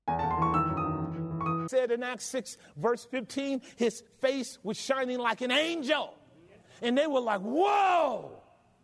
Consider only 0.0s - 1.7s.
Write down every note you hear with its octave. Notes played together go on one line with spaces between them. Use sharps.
E2 G#5
A5
E2
C6
E3 C#6
D#3 E6
F#2
D#6
D#3
E3
E3
E3
C#6
E3 D#6